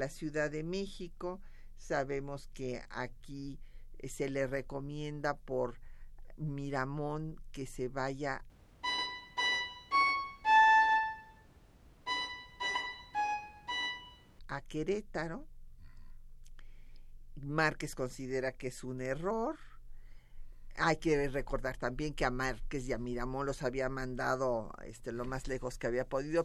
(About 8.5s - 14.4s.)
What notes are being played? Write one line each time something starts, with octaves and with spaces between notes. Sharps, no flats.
B5
B5
C#6
A5
B5
B5
G#5
B5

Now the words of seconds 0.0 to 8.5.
la Ciudad de México. Sabemos que aquí eh, se le recomienda por Miramón que se vaya